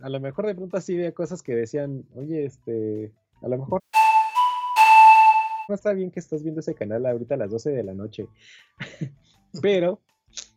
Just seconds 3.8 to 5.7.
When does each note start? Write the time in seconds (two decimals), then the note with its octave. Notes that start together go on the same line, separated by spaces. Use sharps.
3.94 A5
4.35 B5
4.77 A5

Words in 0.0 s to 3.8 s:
A lo mejor de pronto así había cosas que decían, oye, este, a lo mejor